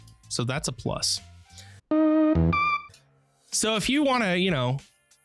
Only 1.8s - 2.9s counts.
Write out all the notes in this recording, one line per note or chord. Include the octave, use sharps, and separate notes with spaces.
D#4
E2
D6